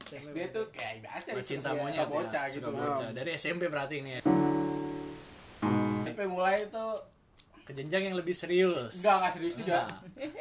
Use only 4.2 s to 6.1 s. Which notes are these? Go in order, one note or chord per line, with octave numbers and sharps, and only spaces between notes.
D3 E3 F#3
G#2 B2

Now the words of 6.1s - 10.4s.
SMP mulai tuh Ke jenjang yang lebih serius. enggak enggak serius juga Nah,